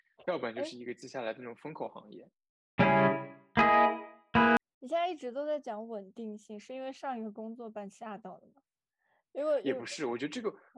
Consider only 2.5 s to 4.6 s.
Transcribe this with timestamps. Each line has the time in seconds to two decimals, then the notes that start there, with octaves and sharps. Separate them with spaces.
2.79 C#3 G3 C#4 E4 G#4
3.57 A#3 E4 G#4 D#5
4.35 A#3 E4 G#4 B4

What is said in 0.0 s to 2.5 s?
要不然就是一个接下来的那种风口行业。